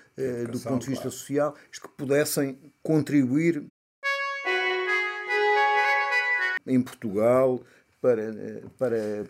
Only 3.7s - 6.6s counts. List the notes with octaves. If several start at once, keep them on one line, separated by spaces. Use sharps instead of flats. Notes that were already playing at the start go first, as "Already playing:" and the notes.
C#5
F#4 B4
G#4
G#4 B4
C#5
B4
C#5
B4
F#4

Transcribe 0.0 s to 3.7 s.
educação do ponto de vista claro. social, que pudessem contribuir